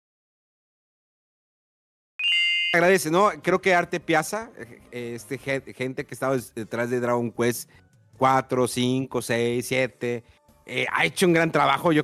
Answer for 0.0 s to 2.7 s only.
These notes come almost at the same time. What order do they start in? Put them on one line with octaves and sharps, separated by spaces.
D#7 F7 F#7 C7